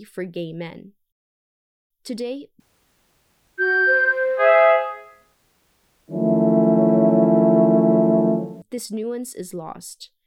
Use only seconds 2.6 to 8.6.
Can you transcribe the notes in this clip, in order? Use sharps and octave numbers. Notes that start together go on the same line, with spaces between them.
F#4 G6
C5
G#4 E5
D#3 F3 F#3 A3 C#4 E4